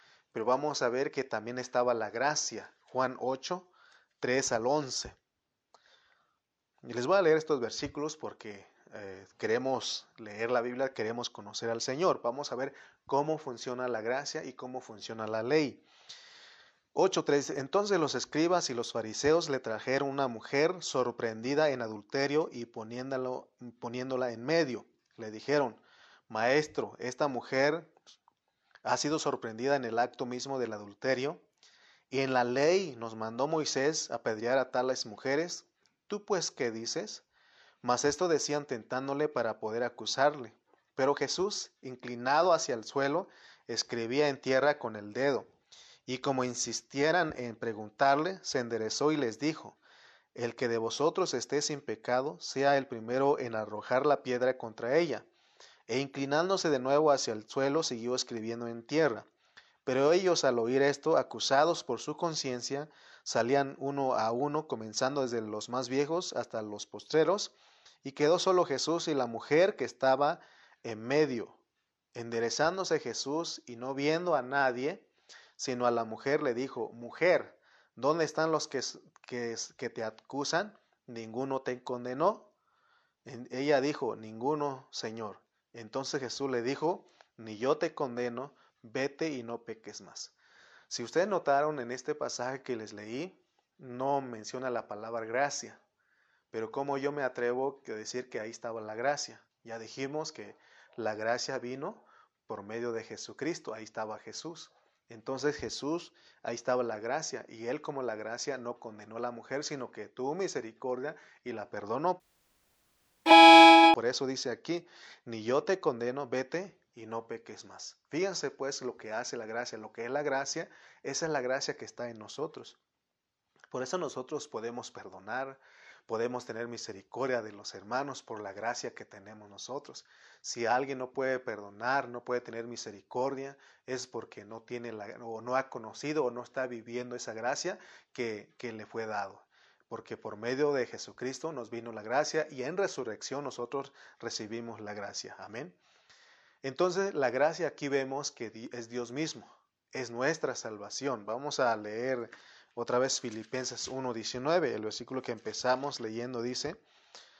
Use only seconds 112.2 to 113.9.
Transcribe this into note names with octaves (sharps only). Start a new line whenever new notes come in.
E4 G#5